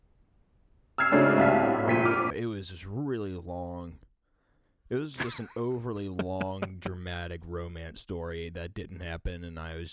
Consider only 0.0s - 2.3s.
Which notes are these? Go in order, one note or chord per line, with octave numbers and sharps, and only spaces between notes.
E6 F6 G#6 C7
G#2 C#3 A3 C#4 D4 F#4
C2 E5 F5 B6
A2
A#1 A#2 B6 D#7
D6 F6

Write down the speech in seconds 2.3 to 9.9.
It was just really long. It was just an overly long, dramatic romance story that didn't happen, and I was